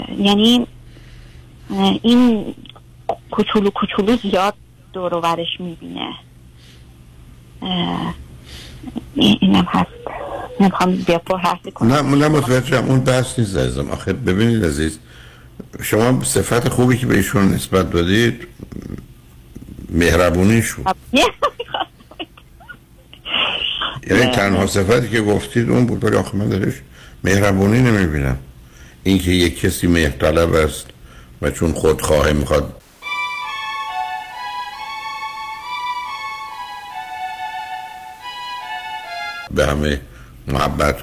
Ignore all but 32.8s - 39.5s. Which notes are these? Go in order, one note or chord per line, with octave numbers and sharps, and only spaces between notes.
B5 D6
A5 C#6
F#5 A5
G#5 B5
A5 C#6
B5 D6
A5 C#6
G#5 B5
F#5 A5
G#5 B5
F#5 A5
F5 G#5